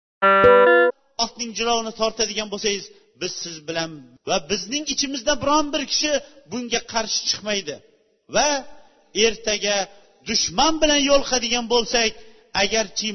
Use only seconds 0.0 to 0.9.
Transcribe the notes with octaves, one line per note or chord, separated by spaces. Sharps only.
G3
B4
F4